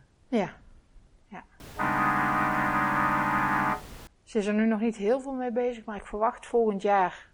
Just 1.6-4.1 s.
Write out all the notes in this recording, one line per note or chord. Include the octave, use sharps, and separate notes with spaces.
C#3 G3 G#3 B3 D4 D#4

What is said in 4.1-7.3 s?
Ze is er nu nog niet heel veel mee bezig, maar ik verwacht volgend jaar,